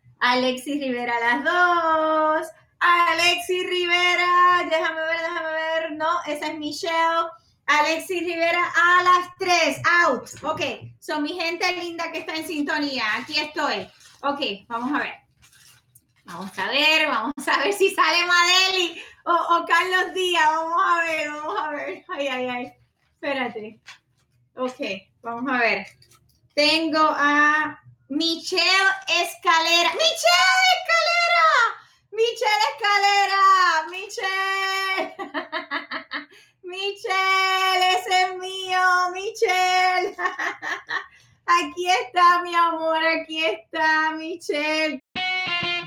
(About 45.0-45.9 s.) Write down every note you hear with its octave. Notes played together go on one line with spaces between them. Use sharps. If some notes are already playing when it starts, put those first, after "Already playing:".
F#4
F4
F4